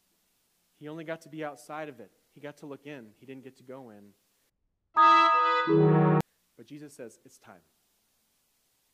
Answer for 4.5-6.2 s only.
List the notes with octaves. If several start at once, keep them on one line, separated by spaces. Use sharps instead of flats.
E4 E5 A#5 D#6 G#6
B4
D#3 F#3 E4 G#4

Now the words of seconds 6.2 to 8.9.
But Jesus says, it's time.